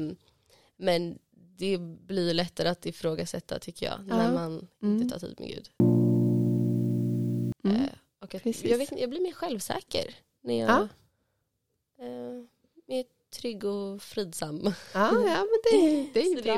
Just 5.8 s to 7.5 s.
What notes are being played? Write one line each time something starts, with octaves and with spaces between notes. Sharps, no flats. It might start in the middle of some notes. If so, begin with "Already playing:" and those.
Already playing: B2 F#3 A#3 D4 F4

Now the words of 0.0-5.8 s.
Ehm, men det blir lättare att ifrågasätta tycker jag Ja. när man Mm. inte tar tid med Gud.